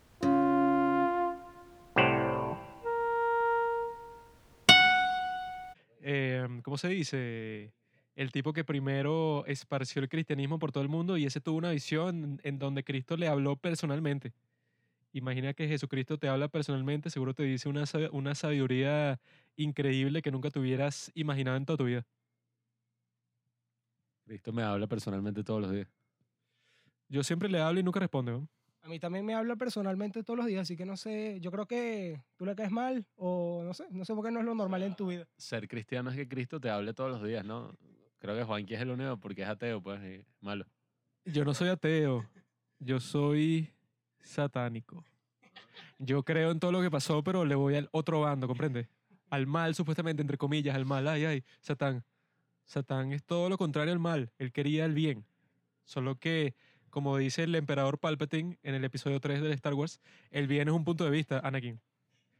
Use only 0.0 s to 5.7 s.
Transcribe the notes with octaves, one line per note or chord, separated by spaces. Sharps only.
C#3 F4
C2 A2 G4 C5 C#5 F#5
A#4
F#5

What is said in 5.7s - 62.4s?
eh, ¿cómo se dice? El tipo que primero esparció el cristianismo por todo el mundo y ese tuvo una visión en donde Cristo le habló personalmente. Imagina que Jesucristo te habla personalmente, seguro te dice una, sab- una sabiduría increíble que nunca te hubieras imaginado en toda tu vida. Cristo me habla personalmente todos los días. Yo siempre le hablo y nunca responde. ¿no? A mí también me habla personalmente todos los días, así que no sé, yo creo que tú le caes mal o no sé, no sé por qué no es lo normal en tu vida. Ser cristiano es que Cristo te hable todos los días, ¿no? Creo que Juanqui es el único porque es ateo, pues, y malo. Yo no soy ateo, yo soy satánico. Yo creo en todo lo que pasó, pero le voy al otro bando, ¿comprende? Al mal, supuestamente, entre comillas, al mal. Ay, ay, Satán. Satán es todo lo contrario al mal. Él quería el bien. Solo que, como dice el emperador Palpatine en el episodio 3 de Star Wars, el bien es un punto de vista, Anakin.